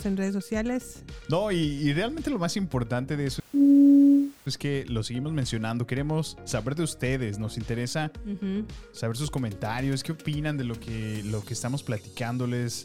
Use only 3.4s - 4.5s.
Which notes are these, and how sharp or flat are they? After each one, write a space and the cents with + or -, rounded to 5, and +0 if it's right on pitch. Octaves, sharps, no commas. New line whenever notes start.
C#4 +25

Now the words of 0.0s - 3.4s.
en redes sociales. No, y, y realmente lo más importante de eso